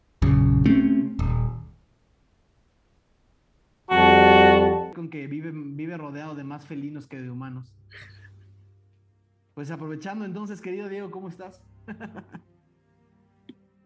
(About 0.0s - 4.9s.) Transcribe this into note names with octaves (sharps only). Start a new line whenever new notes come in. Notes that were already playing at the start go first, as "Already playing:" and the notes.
A#1 F#2 C#3
C3 A3 C4 C#4
D#1
F2 G3 F#4 A5